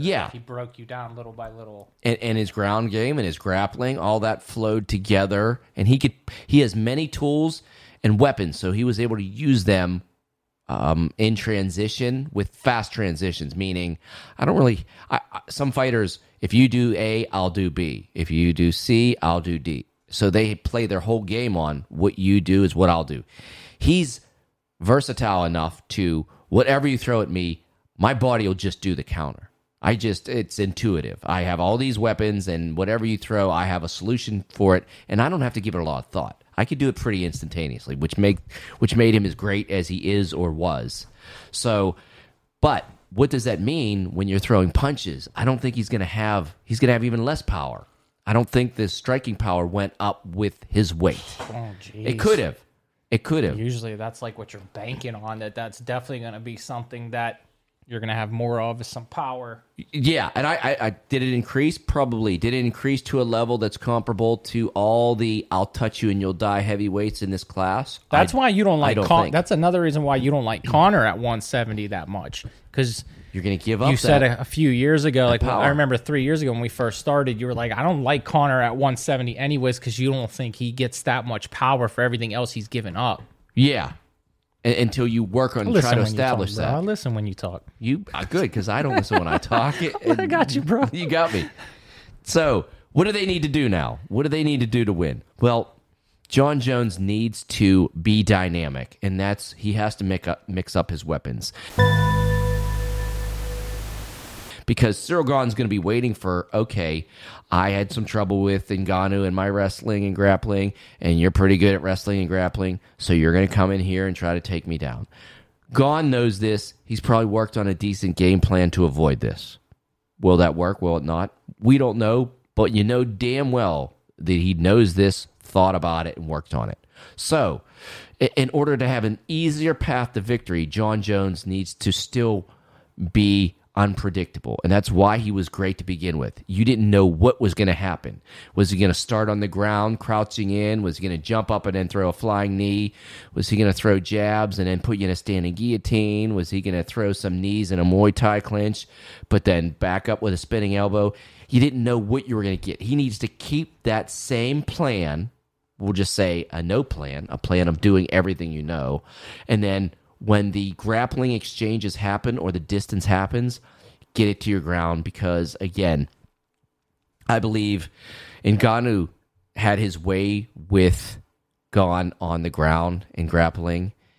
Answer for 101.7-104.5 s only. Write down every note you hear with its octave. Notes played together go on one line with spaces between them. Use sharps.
G#1 B4 A6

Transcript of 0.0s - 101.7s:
Yeah. Like, he broke you down little by little. and, and his ground game and his grappling, all that flowed together. And he could he has many tools and weapons, so he was able to use them um, in transition with fast transitions. Meaning, I don't really. I, I, some fighters, if you do A, I'll do B. If you do C, I'll do D. So they play their whole game on what you do is what I'll do. He's versatile enough to whatever you throw at me, my body will just do the counter. I just it's intuitive. I have all these weapons and whatever you throw, I have a solution for it and I don't have to give it a lot of thought. I could do it pretty instantaneously, which make which made him as great as he is or was. So, but what does that mean when you're throwing punches? I don't think he's going to have he's going to have even less power. I don't think this striking power went up with his weight. Oh. It could have. It could have. Usually that's like what you're banking on, that that's definitely going to be something that you're going to have more of is some power. Yeah, and I, I, I did it increase probably did it increase to a level that's comparable to all the I'll touch you and you'll die heavyweights in this class. That's I- why you don't like don't Con- That's another reason why you don't like Conor at 170 that much. Because you're going to give up. you said a, a few years ago, like power. I remember three years ago when we first started, you were like, I don't like Conor at 170 anyways because you don't think he gets that much power for everything else he's given up. yeah, until you work on try to you talk, establish bro. I listen when you talk. You uh, good because I don't listen when I talk. I got you, bro. you got me. So, what do they need to do now? What do they need to do to win? Well, Jon Jones needs to be dynamic, and that's he has to mix up mix up his weapons